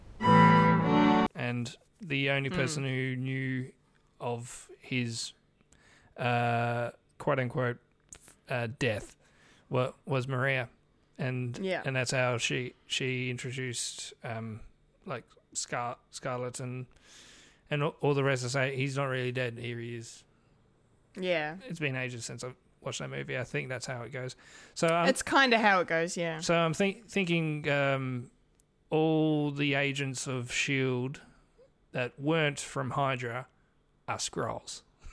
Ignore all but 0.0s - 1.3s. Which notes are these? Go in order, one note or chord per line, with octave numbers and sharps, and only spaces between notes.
A2 E3 G3 B3 B5
D3 F#3 A3 D4